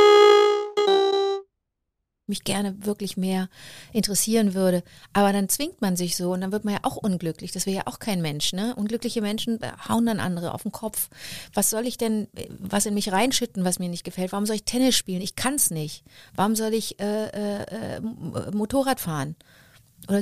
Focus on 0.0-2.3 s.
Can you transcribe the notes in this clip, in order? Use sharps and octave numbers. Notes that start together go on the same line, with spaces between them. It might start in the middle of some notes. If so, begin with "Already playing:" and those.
Already playing: G#4
G#4
G4
G4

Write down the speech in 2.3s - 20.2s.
mich gerne wirklich mehr interessieren würde. Aber dann zwingt man sich so und dann wird man ja auch unglücklich. Das wäre ja auch kein Mensch. Ne? Unglückliche Menschen hauen dann andere auf den Kopf. Was soll ich denn, was in mich reinschütten, was mir nicht gefällt? Warum soll ich Tennis spielen? Ich kann's nicht. Warum soll ich äh, äh, äh, Motorrad fahren? oder